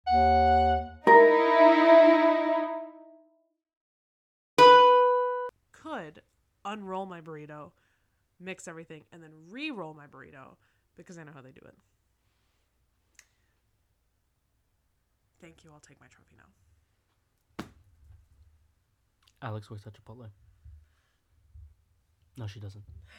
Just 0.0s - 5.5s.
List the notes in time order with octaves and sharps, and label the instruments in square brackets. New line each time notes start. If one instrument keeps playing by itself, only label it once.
[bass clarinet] D#2 [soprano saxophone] F#5
[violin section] D#4 E4 [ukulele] A#4
[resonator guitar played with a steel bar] B4